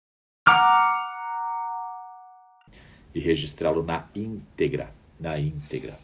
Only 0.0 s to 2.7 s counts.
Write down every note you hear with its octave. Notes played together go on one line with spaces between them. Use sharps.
F#5 A#5 D6 F6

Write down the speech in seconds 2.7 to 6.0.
e registrá-lo na íntegra. Na íntegra.